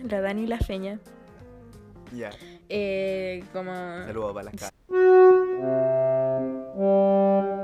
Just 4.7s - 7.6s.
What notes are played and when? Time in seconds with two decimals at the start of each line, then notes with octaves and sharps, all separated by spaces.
4.92 F#4
5.54 C3
6.76 G3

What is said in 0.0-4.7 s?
la Dani y la Feña. Ya. Eh, como... Saludos para las caras.